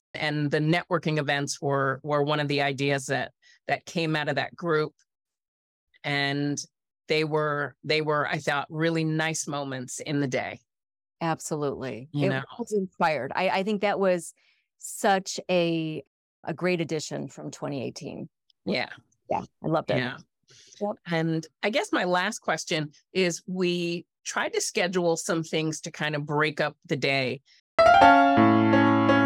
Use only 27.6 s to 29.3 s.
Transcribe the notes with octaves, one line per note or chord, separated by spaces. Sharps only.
E5
F5
G5
C#4 F5 A5
A2
C#4
C#4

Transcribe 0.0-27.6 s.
And the networking events were were one of the ideas that that came out of that group. And they were they were, I thought, really nice moments in the day. Absolutely. You it know. was inspired. I, I think that was such a a great addition from 2018. Yeah. Yeah. I loved it. Yeah. Yep. And I guess my last question is we tried to schedule some things to kind of break up the day.